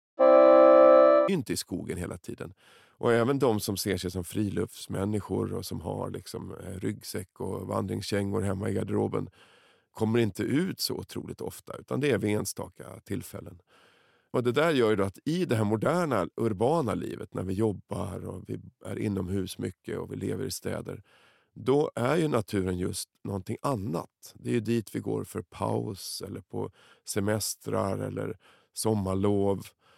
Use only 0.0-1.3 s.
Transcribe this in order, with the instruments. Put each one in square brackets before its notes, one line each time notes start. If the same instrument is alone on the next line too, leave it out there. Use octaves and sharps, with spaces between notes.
[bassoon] C4 [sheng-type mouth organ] E4 D5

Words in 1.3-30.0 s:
är inte i skogen hela tiden. Och även de som ser sig som friluftsmänniskor och som har liksom eh, ryggsäck och vandringskängor hemma i garderoben kommer inte ut så otroligt ofta, utan det är vid enstaka tillfällen. Och Det där gör ju att i det här moderna urbana livet, när vi jobbar och vi är inomhus mycket och vi lever i städer, då är ju naturen just någonting annat. Det är ju dit vi går för paus eller på semestrar eller sommarlov.